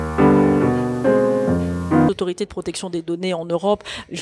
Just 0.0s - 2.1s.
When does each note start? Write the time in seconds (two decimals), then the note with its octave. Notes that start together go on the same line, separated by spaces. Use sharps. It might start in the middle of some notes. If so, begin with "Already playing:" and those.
Already playing: D#2
0.18 D3 G3 B3
0.61 B2
1.04 G#3 C4
1.48 F2
1.91 D#3 B3 F4